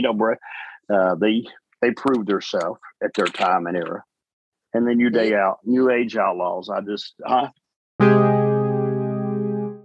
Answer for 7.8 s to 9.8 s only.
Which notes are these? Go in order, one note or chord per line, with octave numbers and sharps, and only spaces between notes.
C3 G#3 G4 G#4